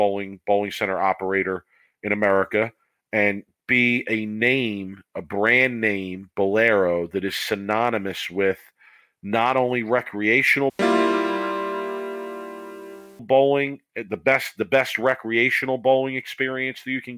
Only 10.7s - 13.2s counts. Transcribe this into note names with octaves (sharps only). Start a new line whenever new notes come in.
G3 A#3 E4 F4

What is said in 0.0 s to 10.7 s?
bowling bowling center operator in America and be a name, a brand name, Bowlero, that is synonymous with not only recreational